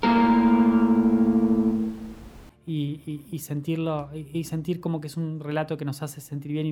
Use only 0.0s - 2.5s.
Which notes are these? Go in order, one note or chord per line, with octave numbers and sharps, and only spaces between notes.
A2 A#3 A#4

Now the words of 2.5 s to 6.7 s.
y, sentirlo, y, sentir como que es un relato que nos hace sentir bien y